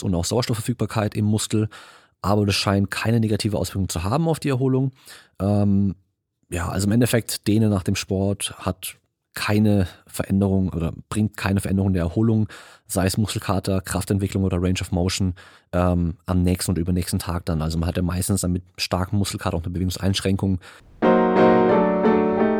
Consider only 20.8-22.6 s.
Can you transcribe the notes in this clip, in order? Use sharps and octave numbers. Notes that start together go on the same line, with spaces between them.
F#3 A#3 D#4 F#4 C5
F#3 A#3 D#4 F#4 C5
F#3 A3 D4 A4 D5
F#3 A3 D4 A4 D5
A3 D#4 G4